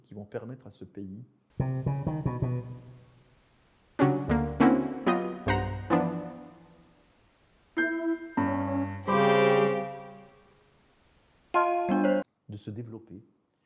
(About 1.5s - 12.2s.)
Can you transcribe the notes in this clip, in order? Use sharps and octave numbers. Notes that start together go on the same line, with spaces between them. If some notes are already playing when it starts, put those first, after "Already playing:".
C3
C#3
D#3
B2
B2
C#3 F#3 G3 C#4 D4
D2 D3 A#3
D3 A#3 C4 C#4 E4 F#4
F#3 B3 F4 G4 D#5
B1 G2 C5 F#5 A#5
E3 F3 B3 D4
E4 G6 C7
G2 C#4
C#3 G3 C4 G4 C5 B5 D6
F4 D#5 A5 D#7
G3 B3 D4
C5 C#5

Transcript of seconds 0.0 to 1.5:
qui vont permettre à ce pays